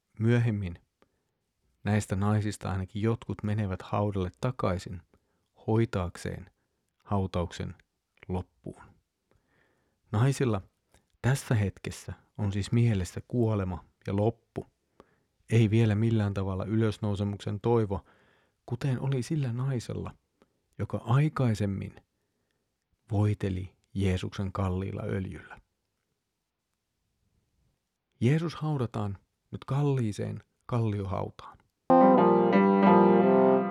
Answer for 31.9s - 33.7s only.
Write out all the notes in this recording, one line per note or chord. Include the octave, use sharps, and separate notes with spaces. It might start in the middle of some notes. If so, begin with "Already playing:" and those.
Already playing: F3 C4
G3
A#2 F3
G2 G3
G3
A#2 F3
C3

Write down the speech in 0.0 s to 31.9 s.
myöhemmin näistä naisista ainakin jotkut menevät haudalle takaisin hoitaakseen hautauksen loppuun. Naisilla tässä hetkessä on siis mielessä kuolema ja loppu, ei vielä millään tavalla ylösnousemuksen toivo, kuten oli sillä naisella, joka aikaisemmin voiteli Jeesuksen kalliilla öljyllä. Jeesus haudataan nyt kalliiseen kalliohautaan.